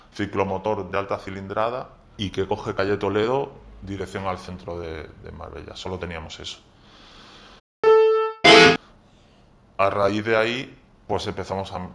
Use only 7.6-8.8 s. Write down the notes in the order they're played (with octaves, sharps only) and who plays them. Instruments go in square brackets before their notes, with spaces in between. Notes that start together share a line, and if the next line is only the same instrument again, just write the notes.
[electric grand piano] A4
[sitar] E3 G#3 E4 [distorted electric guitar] C4 F5 [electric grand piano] G4 A4